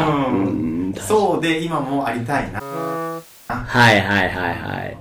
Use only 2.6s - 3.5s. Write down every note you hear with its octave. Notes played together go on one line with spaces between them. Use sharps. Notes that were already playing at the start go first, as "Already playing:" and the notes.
Already playing: C#3
E3